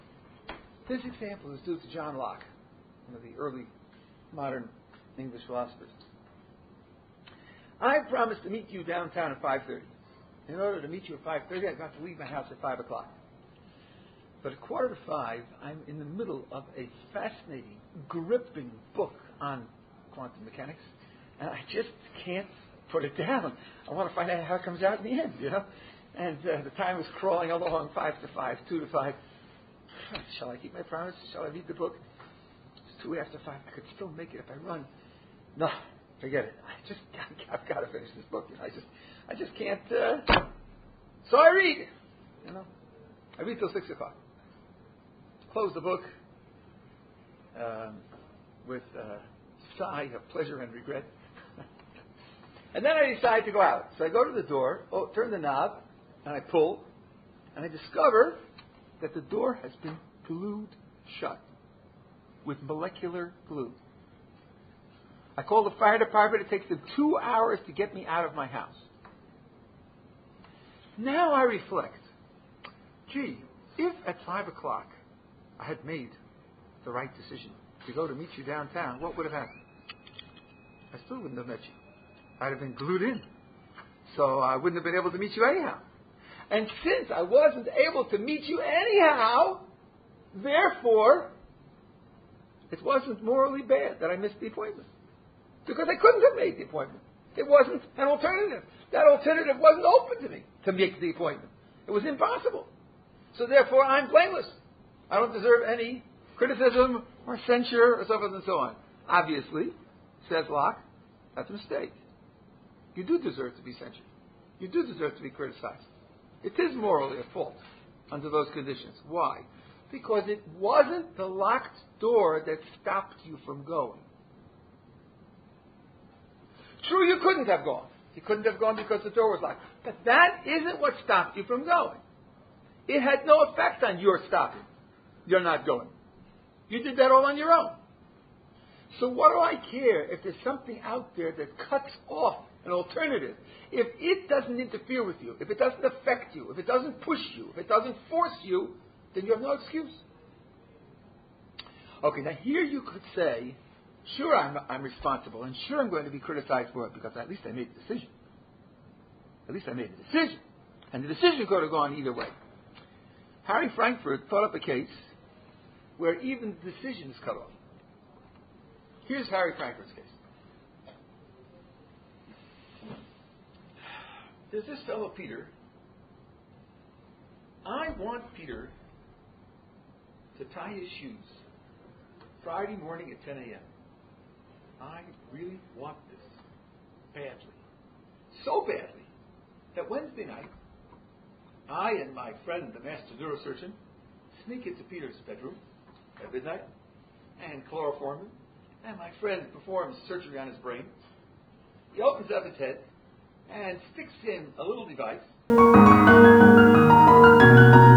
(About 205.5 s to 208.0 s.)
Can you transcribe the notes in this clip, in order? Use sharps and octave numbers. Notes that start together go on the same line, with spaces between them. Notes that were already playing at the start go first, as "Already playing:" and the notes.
Already playing: A#3
C#6
G#2 D#6
C#6
D#6
A#3 F#6
G#6
G#2 F#6
F6
D#3 D#6
A#5
A#3 B5
F6
B2 G#6
F#6
B2 A#5